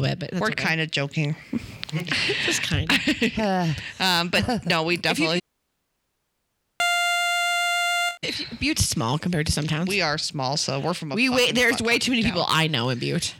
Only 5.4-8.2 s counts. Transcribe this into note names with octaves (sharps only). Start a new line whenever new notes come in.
F5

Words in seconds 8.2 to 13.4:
if you, Butte's small compared to some towns. we are small, so we're from a we wait. There's way too many town, people I know in Butte.